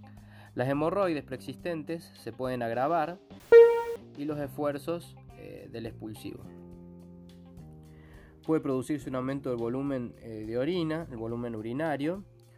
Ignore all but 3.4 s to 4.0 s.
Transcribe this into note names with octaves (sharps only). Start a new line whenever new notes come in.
A#4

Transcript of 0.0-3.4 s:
Las hemorroides preexistentes se pueden agravar